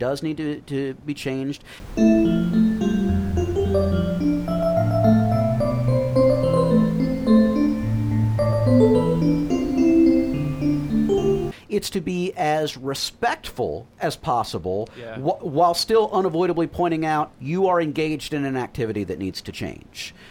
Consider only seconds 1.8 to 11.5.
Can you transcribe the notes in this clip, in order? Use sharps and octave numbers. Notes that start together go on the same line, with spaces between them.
A3 E4
F3
A3
G3 F4
F2
F2 F4
G4
G3
D5
F3
D4
F3 E5
E5
A2 F5
E5
A3 F5
B2 E5
B2 D5
B2 C5
C4 C5
D5
E3 C5
C5
B4
A3
C4
A3 C5
D4
A2
A2
A2 D5
D5
B3 C5
A4
E3 B4
D4
C4 F4
C4 E4
C4
D3
D4
A3
G4
D3 F4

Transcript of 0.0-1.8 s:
does need to, to be changed.